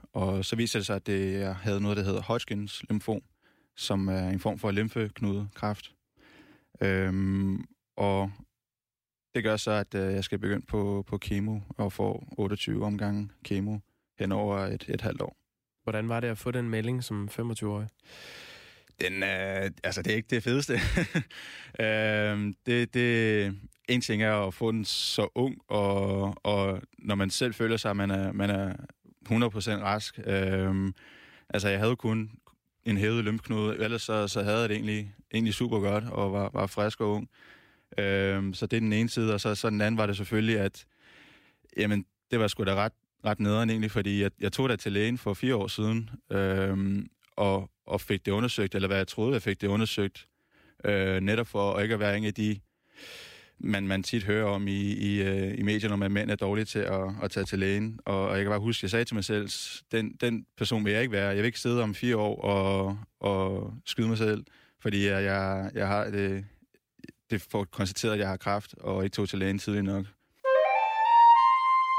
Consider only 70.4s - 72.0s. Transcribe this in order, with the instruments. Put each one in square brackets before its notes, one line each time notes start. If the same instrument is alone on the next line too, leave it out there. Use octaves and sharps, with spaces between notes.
[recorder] C5
D#5
G5
A5
A#5
C6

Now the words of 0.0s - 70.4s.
Og så viser det sig, at det jeg havde noget, der hedder Hodgkins lymfom, som er en form for lymfeknudekræft. Øhm, og det gør så, at øh, jeg skal begynde på, på kemo og få 28 omgange kemo hen over et, et halvt år. Hvordan var det at få den melding som 25-årig? Den, øh, altså, det er ikke det fedeste. øh, det, det, en ting er at få den så ung, og, og når man selv føler sig, at man er, man er rask. Øhm, altså, jeg havde kun en hævet lymfknude, ellers så, så havde jeg det egentlig, egentlig super godt, og var, var frisk og ung. Øhm, så det er den ene side, og så, så den anden var det selvfølgelig, at jamen, det var sgu da ret, ret nederen egentlig, fordi jeg, jeg tog da til lægen for fire år siden, øhm, og, og fik det undersøgt, eller hvad jeg troede, jeg fik det undersøgt, øh, netop for at ikke at være en af de, man, man tit hører om i, i, øh, i medierne, når man mænd er dårlige til at, at tage til lægen. Og, og jeg kan bare huske, jeg sagde til mig selv, den, den person vil jeg ikke være. Jeg vil ikke sidde om fire år og, og skyde mig selv, fordi jeg, jeg, jeg har det, det får konstateret, at jeg har kræft, og ikke tog til lægen tidligt nok.